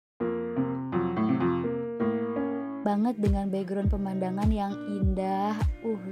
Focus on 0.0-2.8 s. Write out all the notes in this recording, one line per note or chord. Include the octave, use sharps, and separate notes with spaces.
F2 A#3
C3
F2 F#3
A2
C3
F2
A#3
A2 A#3
C#4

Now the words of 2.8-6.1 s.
banget dengan background pemandangan yang indah, uh